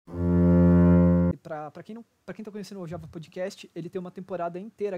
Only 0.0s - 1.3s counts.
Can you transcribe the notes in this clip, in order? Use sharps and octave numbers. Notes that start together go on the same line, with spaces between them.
F2